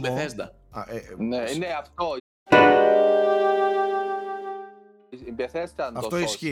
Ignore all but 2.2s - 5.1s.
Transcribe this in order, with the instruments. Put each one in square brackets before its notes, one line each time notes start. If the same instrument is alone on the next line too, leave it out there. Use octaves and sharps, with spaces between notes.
[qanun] G#3 A#4 [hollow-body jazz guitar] D4 F#4 B4 [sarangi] G4